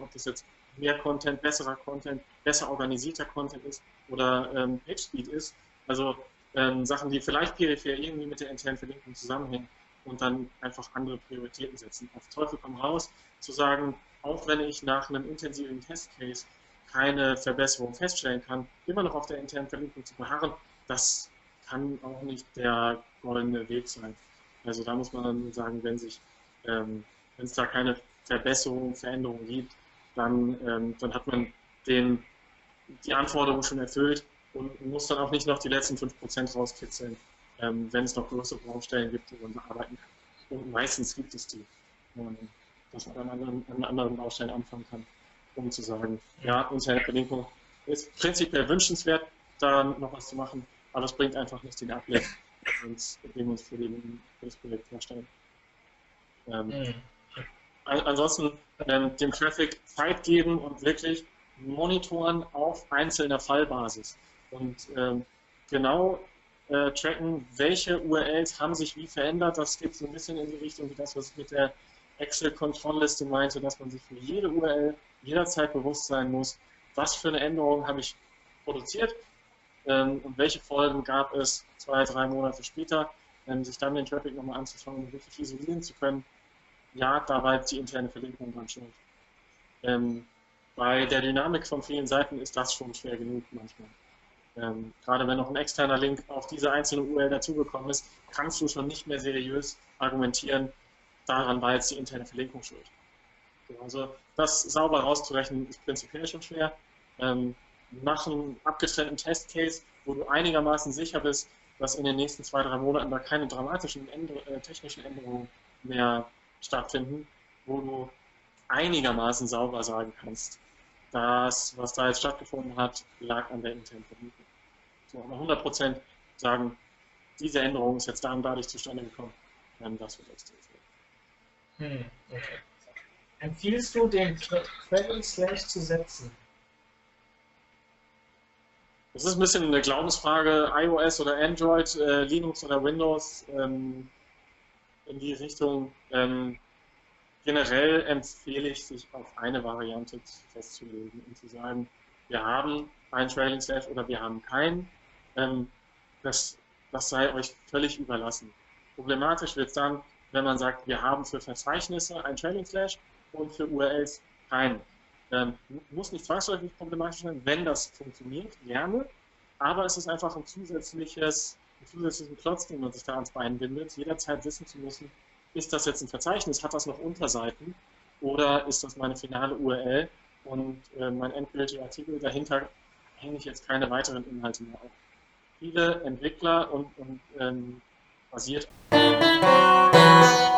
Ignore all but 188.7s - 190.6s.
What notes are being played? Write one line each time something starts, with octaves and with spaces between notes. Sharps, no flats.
A2 D4
E4
F#3 C4
E3 F#3 B4
B3